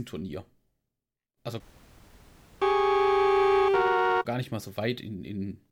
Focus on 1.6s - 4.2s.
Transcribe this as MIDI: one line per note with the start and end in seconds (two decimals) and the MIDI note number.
2.62 4.12 67
2.62 3.68 68
2.62 3.68 85
3.74 4.21 66
3.74 4.21 70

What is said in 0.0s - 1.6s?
ein Turnier. Also